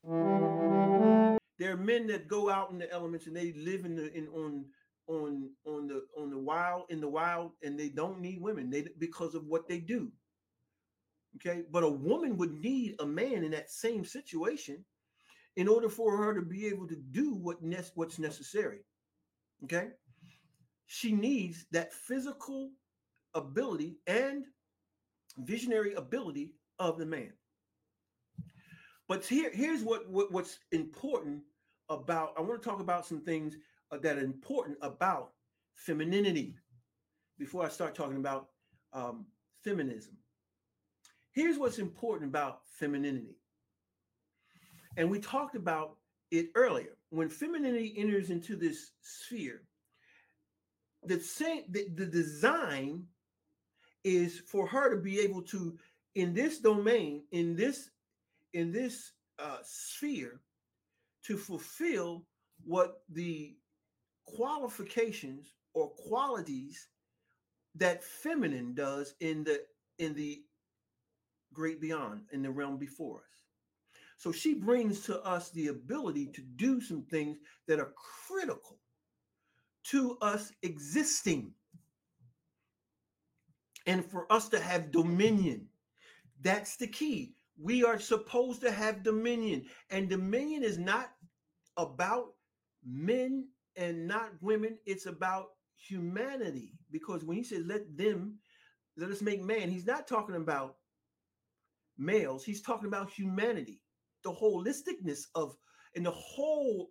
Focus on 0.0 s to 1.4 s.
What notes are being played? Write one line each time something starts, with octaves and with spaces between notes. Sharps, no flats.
E3
G3
E3
E3
G3
G3
A3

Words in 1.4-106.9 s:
there are men that go out in the elements and they live in the in on on on the on the wild in the wild and they don't need women they because of what they do okay but a woman would need a man in that same situation in order for her to be able to do what ne- what's necessary okay she needs that physical ability and visionary ability of the man. But here, here's what, what what's important about. I want to talk about some things uh, that are important about femininity before I start talking about um, feminism. Here's what's important about femininity, and we talked about it earlier. When femininity enters into this sphere, the same the, the design is for her to be able to in this domain, in this in this uh, sphere, to fulfill what the qualifications or qualities that feminine does in the in the great beyond in the realm before us so she brings to us the ability to do some things that are critical to us existing and for us to have dominion that's the key. We are supposed to have dominion, and dominion is not about men and not women, it's about humanity. Because when he says, let them, let us make man, he's not talking about males, he's talking about humanity, the holisticness of and the whole